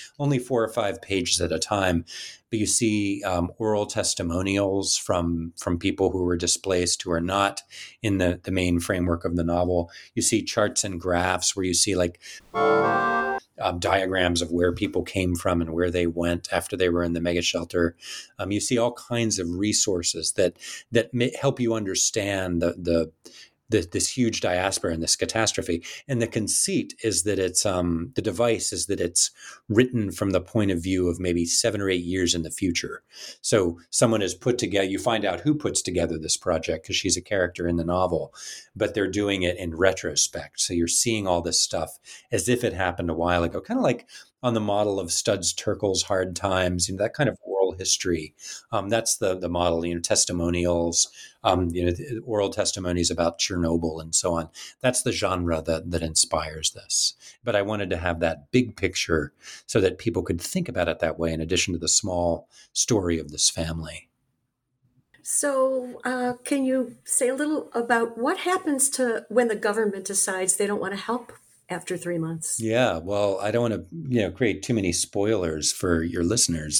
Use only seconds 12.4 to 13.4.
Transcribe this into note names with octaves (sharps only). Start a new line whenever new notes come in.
A2 D3 G3 A4 F5 C#6
A#3 G4 C5